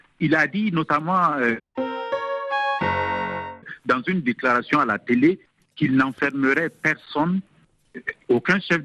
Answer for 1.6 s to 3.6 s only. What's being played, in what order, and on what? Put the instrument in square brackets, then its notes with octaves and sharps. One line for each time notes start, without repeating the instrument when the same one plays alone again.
[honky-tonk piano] C4 [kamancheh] A#4
[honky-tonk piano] C#5
[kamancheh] G#5 C#6
[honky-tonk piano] F#1 [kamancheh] A#5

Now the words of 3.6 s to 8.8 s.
dans une déclaration à la télé qu'il n'enfermerait personne aucun chef